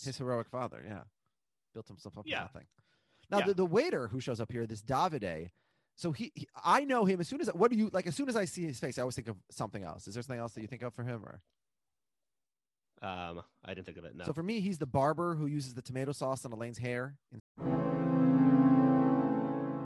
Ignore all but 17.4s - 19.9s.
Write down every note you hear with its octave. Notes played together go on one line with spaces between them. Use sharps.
C#3 E3 A3 C4 C#4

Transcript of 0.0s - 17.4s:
his heroic father yeah built himself up Yeah. from nothing now Yeah. the, the waiter who shows up here this davide so he, he i know him as soon as what do you like as soon as i see his face i always think of something else is there something else that you think of for him or um, I didn't think of it. No. so for me he's the barber who uses the tomato sauce on elaine's hair in